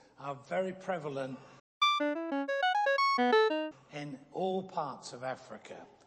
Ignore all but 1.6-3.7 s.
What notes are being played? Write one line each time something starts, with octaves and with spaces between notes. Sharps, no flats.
D6
D4
E4
C#4
C#5
F#5
G#5
C#5
C#6
B3
A4
D#4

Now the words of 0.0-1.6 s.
are very prevalent